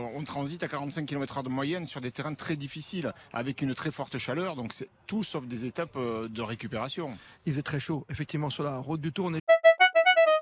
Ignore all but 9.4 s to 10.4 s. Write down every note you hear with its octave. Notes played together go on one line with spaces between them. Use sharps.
E5
E5
F#5
E5
F#5
E5
D#5